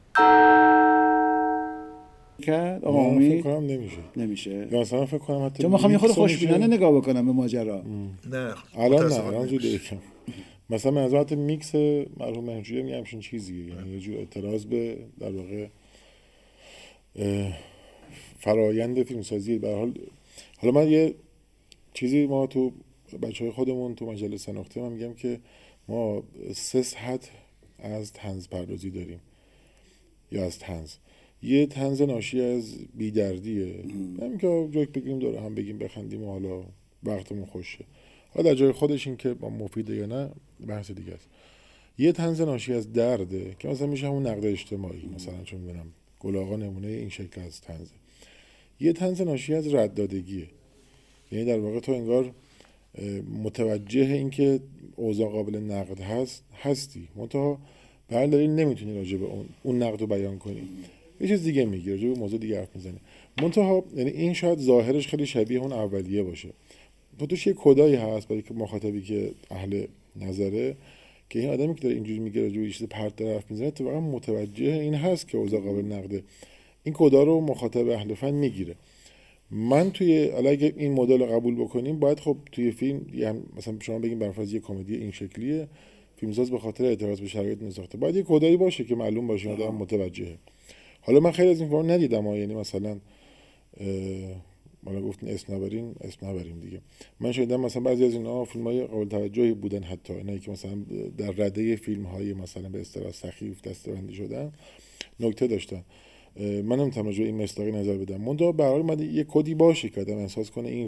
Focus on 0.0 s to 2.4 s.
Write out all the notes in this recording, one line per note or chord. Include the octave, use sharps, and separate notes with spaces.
D#4 A4 F#5 A#5 E6 G6